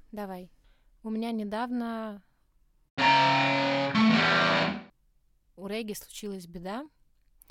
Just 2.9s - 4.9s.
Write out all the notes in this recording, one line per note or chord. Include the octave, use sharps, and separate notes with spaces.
C#3 A#5
A3
E2 G3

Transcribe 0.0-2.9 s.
Давай. У меня недавно